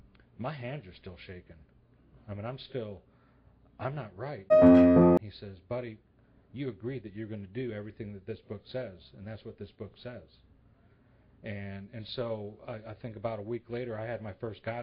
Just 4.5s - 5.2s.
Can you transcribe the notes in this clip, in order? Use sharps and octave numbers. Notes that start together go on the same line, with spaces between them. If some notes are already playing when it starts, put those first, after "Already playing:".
Already playing: D#5
F2
F3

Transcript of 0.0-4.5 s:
my hands are still shaking. I mean, I'm still I'm not right.